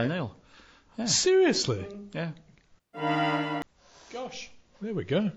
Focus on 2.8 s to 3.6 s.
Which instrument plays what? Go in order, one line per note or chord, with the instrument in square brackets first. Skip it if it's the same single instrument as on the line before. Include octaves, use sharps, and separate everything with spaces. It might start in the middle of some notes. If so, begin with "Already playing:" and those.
[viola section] D#3 D4 F5 B5